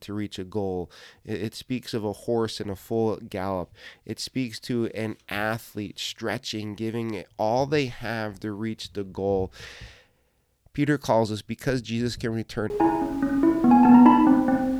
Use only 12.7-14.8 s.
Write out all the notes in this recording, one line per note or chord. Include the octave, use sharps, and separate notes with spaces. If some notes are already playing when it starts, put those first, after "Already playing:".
Already playing: G#4
E4 G#5 A#5
C#4
C#4
E4
B3
G#5
B3 A5
A#5
D#4 A5 B5
C4
C4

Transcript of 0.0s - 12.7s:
to reach a goal. It, it speaks of a horse in a full gallop. It speaks to an athlete stretching, giving all they have to reach the goal. Peter calls us because Jesus can return